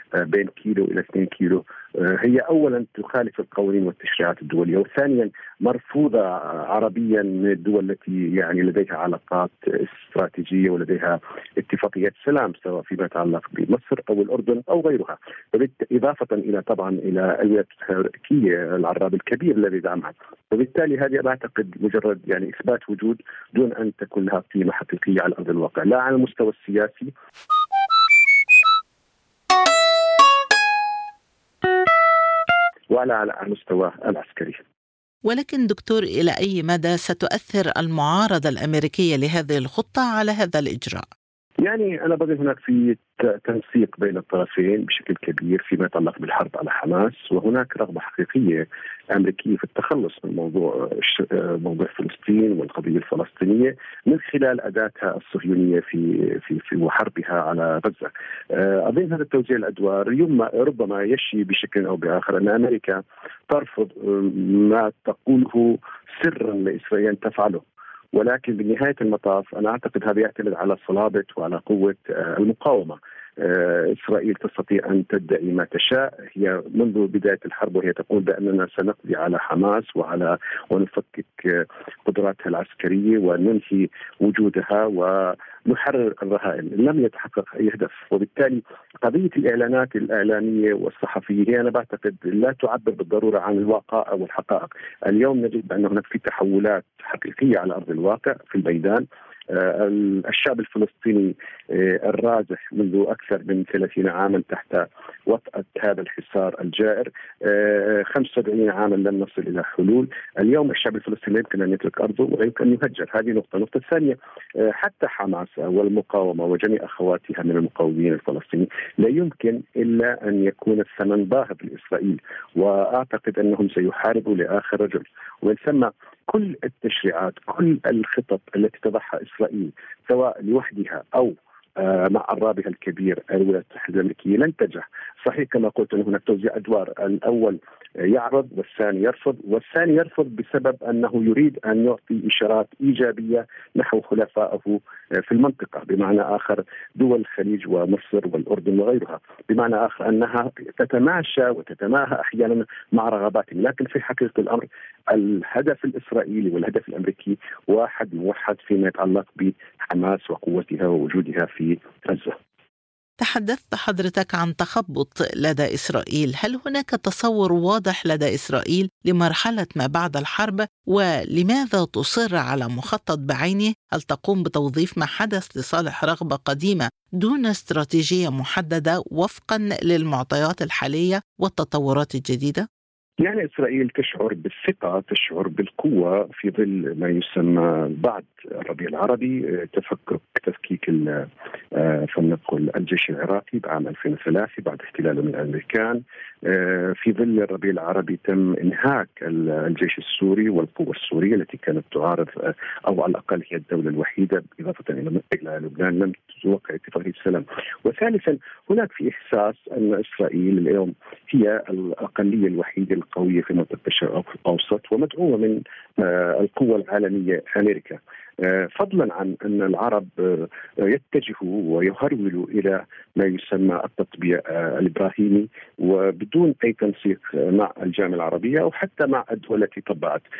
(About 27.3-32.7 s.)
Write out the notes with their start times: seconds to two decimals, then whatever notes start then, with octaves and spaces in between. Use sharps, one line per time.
27.50 D#6
27.72 G5
27.90 E6
28.09 D7
28.26 C#7
28.49 D#7
28.64 E6
29.50 F#4
29.66 E5
30.19 C#5
30.51 G#5
31.64 F#4
31.87 E5
32.49 F5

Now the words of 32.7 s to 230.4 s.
ولا على المستوى العسكري ولكن دكتور إلى أي مدى ستؤثر المعارضة الأمريكية لهذه الخطة على هذا الإجراء؟ يعني أنا بظن هناك في تنسيق بين الطرفين بشكل كبير فيما يتعلق بالحرب على حماس وهناك رغبة حقيقية أمريكية في التخلص من موضوع موضوع فلسطين والقضية الفلسطينية من خلال أداتها الصهيونية في في في وحربها على غزة. اظن هذا توزيع الأدوار ربما يشي بشكل أو بآخر أن أمريكا ترفض ما تقوله سرا لإسرائيل تفعله ولكن بنهاية المطاف أنا أعتقد هذا يعتمد على صلابة وعلى قوة آه، المقاومة. إسرائيل تستطيع أن تدعي ما تشاء. هي منذ بداية الحرب وهي تقول بأننا سنقضي على حماس وعلى ونفكك آه، قدراتها العسكرية وننهي وجودها ونحرر الرهائن، لم يتحقق أي هدف. وبالتالي قضية الإعلانات الإعلامية والصحفية هي أنا بعتقد لا تعبر بالضرورة عن الواقع أو الحقائق، اليوم نجد بأن هناك في تحولات حقيقية على أرض الواقع في الميدان آه، الشعب الفلسطيني آه، الرازح منذ أكثر من 30 عاما تحت وطأة هذا الحصار الجائر. 75 آه، عاما لم نصل إلى حلول، اليوم الشعب الفلسطيني لا يمكن أن يترك أرضه ولا يمكن أن يهجر، هذه نقطة، النقطة الثانية حتى حماس والمقاومة وجميع أخواتها من المقاومين الفلسطينيين لا يمكن إلا أن يكون الثمن باهظ لإسرائيل. وأعتقد أنهم سيحاربوا لآخر رجل. ومن ثم كل التشريعات كل الخطط التي تضعها إسرائيل سواء لوحدها أو آه، مع أرابها الكبير الولايات المتحدة الأمريكية لن تنجح صحيح كما قلت هناك توزيع أدوار. الأول يعرض والثاني يرفض والثاني يرفض بسبب أنه يريد أن يعطي إشارات إيجابية نحو خلفائه في المنطقة بمعنى آخر دول الخليج ومصر والأردن وغيرها. بمعنى آخر أنها تتماشى وتتماهى أحيانا مع رغباتهم لكن في حقيقة الأمر الهدف الإسرائيلي والهدف الأمريكي واحد موحد فيما يتعلق بحماس وقوتها ووجودها في غزة. تحدثت حضرتك عن تخبط لدى إسرائيل، هل هناك تصور واضح لدى إسرائيل لمرحلة ما بعد الحرب ولماذا تصر على مخطط بعينه؟ هل تقوم بتوظيف ما حدث لصالح رغبة قديمة دون استراتيجية محددة وفقا للمعطيات الحالية والتطورات الجديدة؟ يعني إسرائيل تشعر بالثقة تشعر بالقوة في ظل ما يسمى بعد الربيع العربي آه، تفكك تفكيك آه، فلنقل الجيش العراقي بعام 2003 بعد احتلاله من الأمريكان. آه، في ظل الربيع العربي تم إنهاك الجيش السوري والقوة السورية التي كانت تعارض أو على الأقل هي الدولة الوحيدة إضافة إلى إلى لبنان لم توقع اتفاقيه السلام. وثالثا هناك في إحساس أن إسرائيل اليوم هي الأقلية الوحيدة القوية في منطقة الشرق الأوسط ومدعومة من القوه العالمية أمريكا. آه، فضلا عن أن العرب آه، يتجهوا ويهرولوا إلى ما يسمى التطبيع آه، الإبراهيمي وبدون أي تنسيق مع الجامعة العربية أو حتى مع الدول التي طبعت،